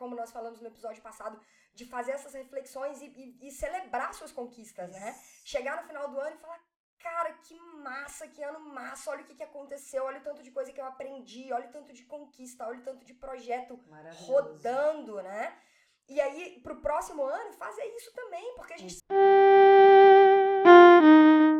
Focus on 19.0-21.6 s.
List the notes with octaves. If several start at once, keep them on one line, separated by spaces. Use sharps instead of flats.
G4
F4
D#4